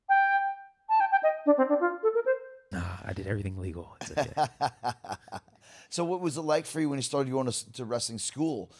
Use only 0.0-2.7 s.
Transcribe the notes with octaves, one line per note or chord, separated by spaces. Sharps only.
G5
A5
G5
G5
D#5
D4
C4
D4
F4
A4
A#4
C5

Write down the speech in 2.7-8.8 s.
Nah, I did everything legal. It's okay. So, what was it like for you when you started going to, to wrestling school?